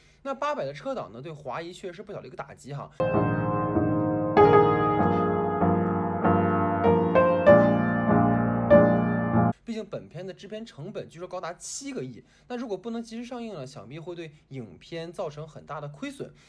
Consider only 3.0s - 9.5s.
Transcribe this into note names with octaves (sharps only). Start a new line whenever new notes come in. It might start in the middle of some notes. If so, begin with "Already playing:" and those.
Already playing: A#1 G#2 D#3 C5
A#1 G#2 D#3
A#1 G#2 D#3
A#1 G#2 D#3 G#4
A#4
G#4
G2 F3 A#3
G2 F3 A#3
G2 F3 A#3
G2 F3 A#3 A#4
C5
A#1 A#2 F3 G#3 D5
A#1 A#2 F3 G#3
A#1 A#2 F3 G#3 D5
A#2 F3 G#3